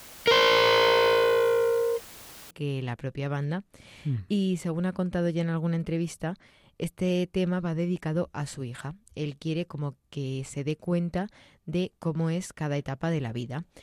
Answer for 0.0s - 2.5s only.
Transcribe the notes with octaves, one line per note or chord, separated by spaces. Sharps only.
A#4 C5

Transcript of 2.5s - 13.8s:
que la propia banda. Mm. Y según ha contado ya en alguna entrevista, este tema va dedicado a su hija. Él quiere como que se dé cuenta de cómo es cada etapa de la vida.